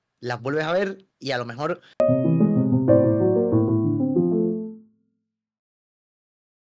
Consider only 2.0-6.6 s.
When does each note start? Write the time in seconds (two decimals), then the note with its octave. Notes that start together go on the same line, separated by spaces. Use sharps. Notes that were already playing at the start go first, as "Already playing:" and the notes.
Already playing: C#5 D#5
2.08 C3
2.24 E3
2.40 G#3
2.56 C3
2.72 C3
2.88 A2 C5 D5
3.04 A2
3.20 F#3
3.35 A#3
3.52 A2
3.68 A2
3.84 D3
4.00 C4
4.16 F3
4.31 A3